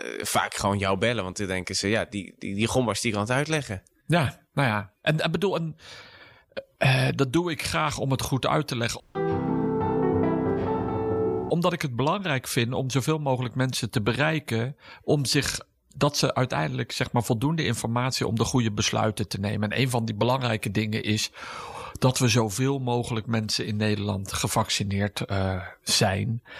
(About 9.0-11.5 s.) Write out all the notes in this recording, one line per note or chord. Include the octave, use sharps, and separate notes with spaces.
E3 G4
C2
A3
A3
C2 A4
E3
F#4
C2
E4
C3
B1 G4
B1
A4
A2
A4
B1
B1
F#3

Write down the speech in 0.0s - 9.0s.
vaak gewoon jou bellen. Want dan denken ze, ja, die, die, die gommers die kan het uitleggen. Ja, nou ja. En ik bedoel, en, eh, dat doe ik graag om het goed uit te leggen.